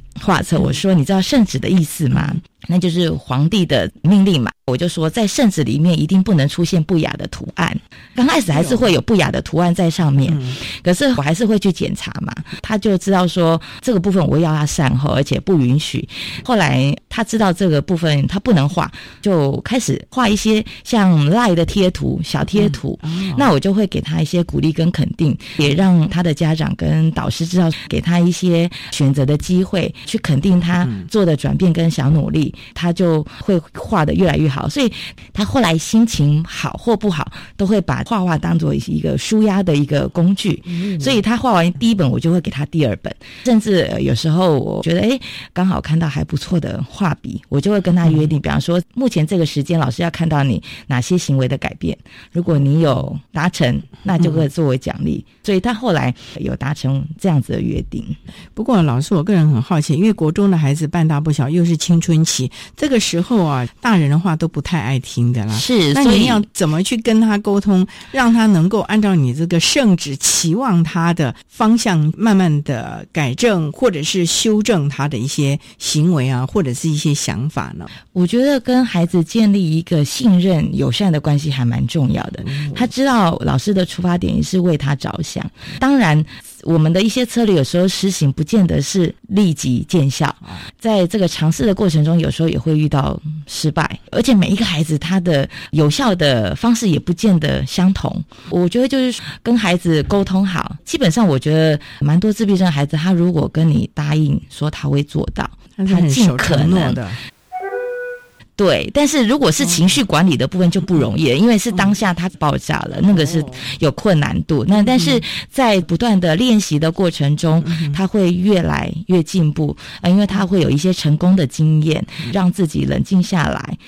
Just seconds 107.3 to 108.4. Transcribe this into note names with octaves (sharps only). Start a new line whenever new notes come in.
F#5
G4
B4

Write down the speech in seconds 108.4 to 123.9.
对，但是如果是情绪管理的部分就不容易了，因为是当下他爆炸了，那个是有困难度。那但是在不断的练习的过程中，他会越来越进步啊，因为他会有一些成功的经验，让自己冷静下来。